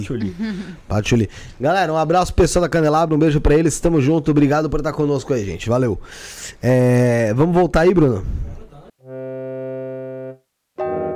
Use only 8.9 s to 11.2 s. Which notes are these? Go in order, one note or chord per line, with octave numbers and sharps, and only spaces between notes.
C3
E2 G2 D#3 F#4 D#5 G5